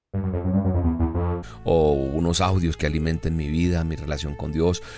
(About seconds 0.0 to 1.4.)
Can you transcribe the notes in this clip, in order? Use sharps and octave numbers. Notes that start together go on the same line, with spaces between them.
G2
F#2
F2
F#2
G2
F#2
F2
E2
E2
F2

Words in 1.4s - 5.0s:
o unos audios que alimenten mi vida, mi relación con Dios